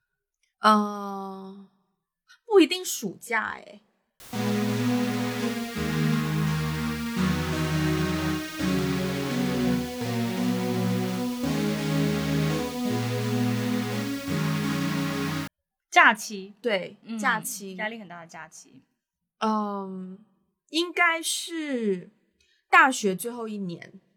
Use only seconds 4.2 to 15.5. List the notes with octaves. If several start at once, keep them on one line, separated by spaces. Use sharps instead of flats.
A#2 G#3 B3
B3
A#3
D#2 D#3 G#3
G#3
A#3
E2 D#3 F#3 B3
D#4
D#2 C#3 F#3 C#4
B3
A#2 F#3 A#3
B3
B3
D#2 D#3 G#3 C#4
C#4
B3
A#2 G#3
B3
B3
C#4
F#2 D#3 G#3 C#4
C#4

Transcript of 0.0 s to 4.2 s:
嗯，不一定暑假，哎，